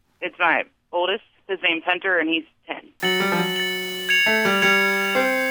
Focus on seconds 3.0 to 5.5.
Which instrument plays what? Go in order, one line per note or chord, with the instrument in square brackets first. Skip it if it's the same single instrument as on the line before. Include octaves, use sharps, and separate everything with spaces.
[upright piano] F#3 [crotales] A6 C#7 F#7
[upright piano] G3
F3
F#3
[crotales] A6 C#7 F#7
G#6 C#7 F7
[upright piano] A3
G3
[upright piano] G3 [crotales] G#6 C#7 F7
[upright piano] C4 [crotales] G6 C7 F7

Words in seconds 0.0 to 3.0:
It's my oldest. His name's Hunter, and he's ten.